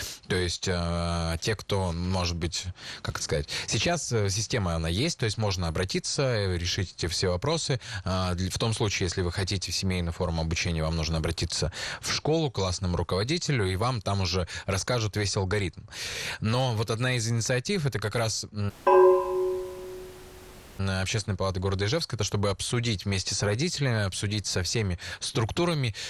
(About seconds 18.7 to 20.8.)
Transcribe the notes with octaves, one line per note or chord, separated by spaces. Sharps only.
F#4 C#5 G#5 A#5 B5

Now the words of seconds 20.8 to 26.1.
Общественная палата города Ижевска, это чтобы обсудить вместе с родителями, обсудить со всеми структурами